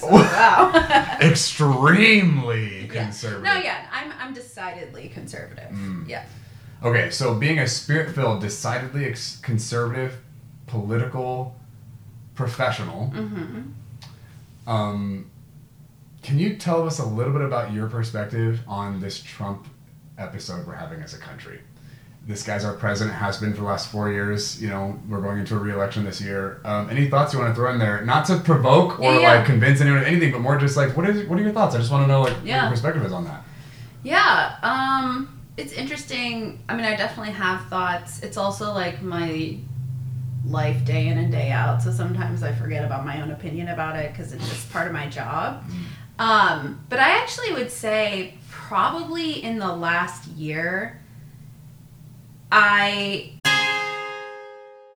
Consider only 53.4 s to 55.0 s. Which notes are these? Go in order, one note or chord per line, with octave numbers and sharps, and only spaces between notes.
G#4 C5 G#5 A#5